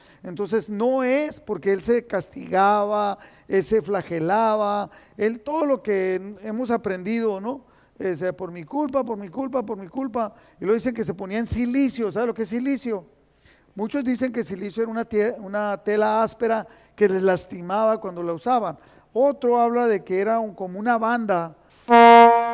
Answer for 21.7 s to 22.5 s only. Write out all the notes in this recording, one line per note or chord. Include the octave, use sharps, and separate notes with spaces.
A#3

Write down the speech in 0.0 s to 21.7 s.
Entonces no es porque él se castigaba, él se flagelaba, él todo lo que hemos aprendido, ¿no? Sea, por mi culpa, por mi culpa, por mi culpa. Y lo dicen que se ponía en silicio. ¿Sabe lo que es silicio? Muchos dicen que silicio era una, una tela áspera que les lastimaba cuando la usaban. Otro habla de que era como una banda